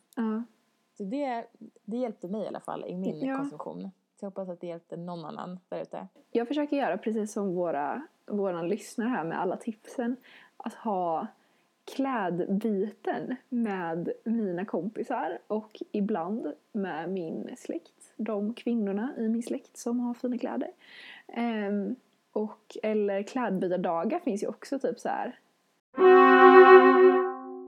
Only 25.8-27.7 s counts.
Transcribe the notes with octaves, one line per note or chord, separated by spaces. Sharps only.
C4 F#4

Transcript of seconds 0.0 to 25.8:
Ja. Så det, det hjälpte mig i alla fall i min Ja. konsumtion. Så jag hoppas att det hjälpte någon annan där ute. Jag försöker göra precis som våra, våra lyssnare här med alla tipsen. Att ha klädbyten med mina kompisar och ibland med min släkt. De kvinnorna i min släkt som har fina kläder. Ehm, och, eller klädbytardagar finns ju också typ så här